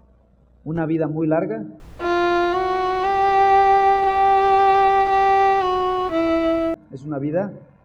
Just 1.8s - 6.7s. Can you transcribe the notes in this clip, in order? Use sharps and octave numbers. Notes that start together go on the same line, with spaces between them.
F4
F#4
G4
G4
G4
F#4
E4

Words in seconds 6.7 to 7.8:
es una vida